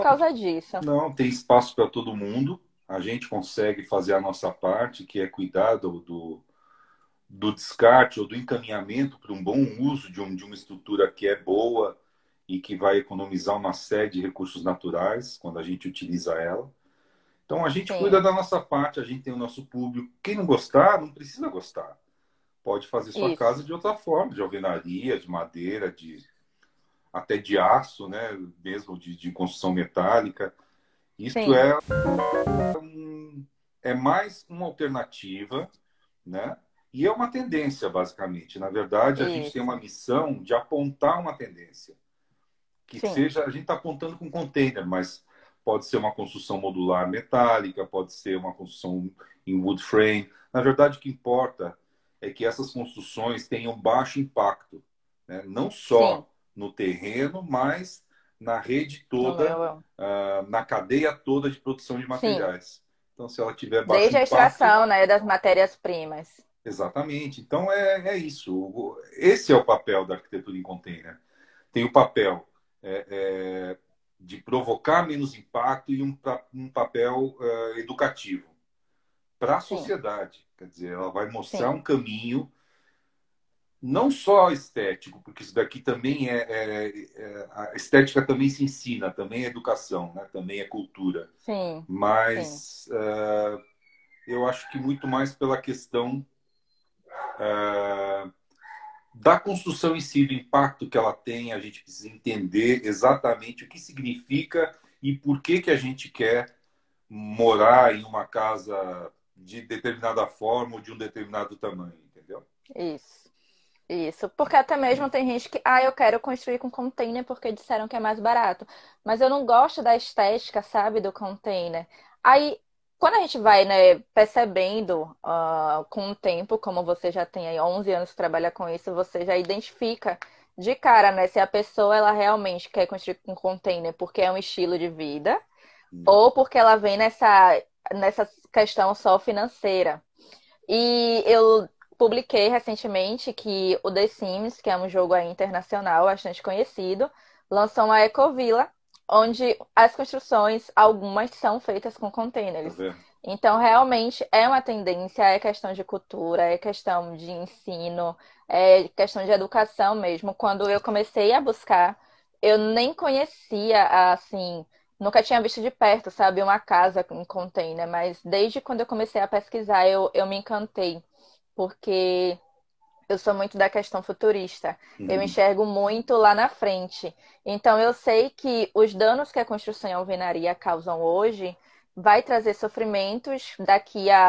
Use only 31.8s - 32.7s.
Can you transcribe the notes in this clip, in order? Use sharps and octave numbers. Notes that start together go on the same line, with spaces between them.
G#1 C#2 D3 C5 F6
F3 C#4 D#4 E4
A#4 C#5 D5 F#5 B5 C6
D#4 F#4 B4 C#5 E5
D2 G2 C#3 G3 G4 F5
F#3 D#5 F5